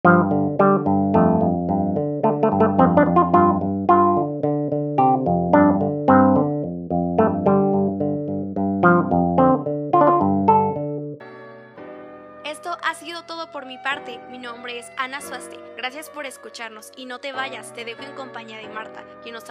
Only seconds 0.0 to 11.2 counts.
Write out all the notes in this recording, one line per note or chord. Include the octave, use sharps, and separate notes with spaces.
G2 F3
D3
D3 G3
G2
F2 A3
F2
G2
D3
D3 A3
A3
G2
A3
F2 C4
D4
F2
F4
G2 F4
G2
G2 F4
D3
D3
D3
C3 G4
F2
G2 D4
D3
G2 C4
D3
F2
F2
G2 A3
D3 G3
G2
D3
G2
G2
C3 F3
F2
D3 C4
D3
D3 F4
D4
F4
G2
D3 A4
D3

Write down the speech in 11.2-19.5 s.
Esto ha sido todo por mi parte. Mi nombre es Ana Suaste. Gracias por escucharnos y no te vayas, te dejo en compañía de Marta, quien nos